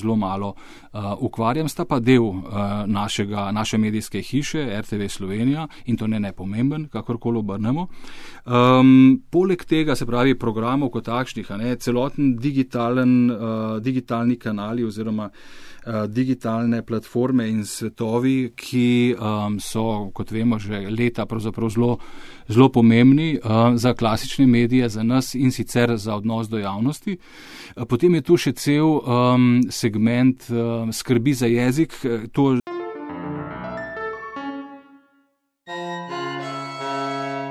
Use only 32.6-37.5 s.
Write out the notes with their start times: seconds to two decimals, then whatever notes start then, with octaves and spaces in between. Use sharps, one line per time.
32.67 F4
32.80 A4
32.95 D4
33.09 F2
33.23 D3
33.35 A1
33.50 B1
33.64 E5
33.77 A6
33.97 A4
34.13 C#6
34.36 C#4
35.68 F3 B5 A#6
36.08 C#3 F4 F#6
36.41 E5 C#7
36.80 C#3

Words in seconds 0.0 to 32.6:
zelo malo uh, ukvarjam, sta pa del uh, našega, naše medijske hiše RTV Slovenija in to ne nepomemben, kakorkoli obrnemo. Um, poleg tega se pravi programov kot takšnih, celoten digitalen, uh, digitalni kanali oziroma uh, digitalne platforme in svetovi, ki um, so, kot vemo, že leta pravzaprav zelo, zelo pomembni uh, za klasične medije, za nas in sicer za odnos do javnosti. Uh, potem je tu še cel um, segment uh, skrbi za jezik, to